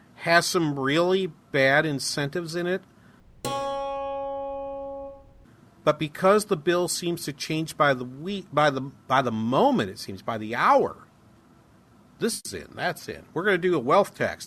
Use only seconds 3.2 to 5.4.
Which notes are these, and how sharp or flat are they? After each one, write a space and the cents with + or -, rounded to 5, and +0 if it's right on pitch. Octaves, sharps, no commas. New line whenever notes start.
C#4 -10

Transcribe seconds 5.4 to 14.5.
but because the bill seems to change by the week, by the by the moment, it seems by the hour. This is in, that's in. We're going to do a wealth tax.